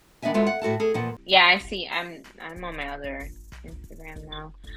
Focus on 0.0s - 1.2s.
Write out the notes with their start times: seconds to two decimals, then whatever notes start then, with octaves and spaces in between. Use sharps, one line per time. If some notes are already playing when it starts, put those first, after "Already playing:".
0.22 D#3 B3 D4 D#5 E5 G#5
0.34 G#3 B3 F4 F#4 A4 E5
0.46 F#5
0.62 A2 F#4 A4 A5
0.80 G#4 A4
0.94 E2 A#2 F3 F#5